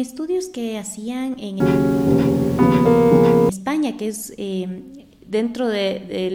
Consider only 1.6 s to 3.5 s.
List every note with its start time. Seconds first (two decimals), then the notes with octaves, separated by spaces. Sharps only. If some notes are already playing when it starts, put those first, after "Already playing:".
Already playing: D#2 C#3 F#3 C#4
2.06 F1 D#2 C#3
2.59 D#2 C#3 F3 B3
2.85 A#3
3.11 C#3 F3 A#3 C#4 G#4